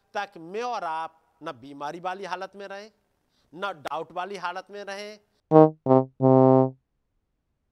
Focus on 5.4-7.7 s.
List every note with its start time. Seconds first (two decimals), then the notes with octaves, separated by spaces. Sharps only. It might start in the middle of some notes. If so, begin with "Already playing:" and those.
5.52 D#3
5.87 C3
6.22 C3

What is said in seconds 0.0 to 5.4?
ताकि मैं और आप न बीमारी वाली हालत में रहें, न डाउट वाली हालत में रहें,